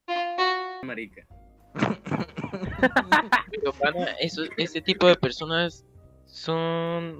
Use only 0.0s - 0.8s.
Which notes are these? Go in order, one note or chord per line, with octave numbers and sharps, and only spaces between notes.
F4
F#4